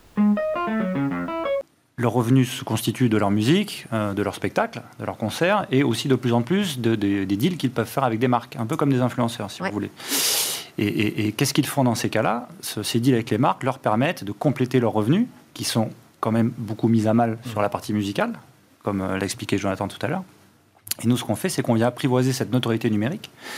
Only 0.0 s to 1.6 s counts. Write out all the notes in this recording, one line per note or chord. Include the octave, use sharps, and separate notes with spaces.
G#3
D#5
F4
A3
F#3
C#3
F2
E4
C#5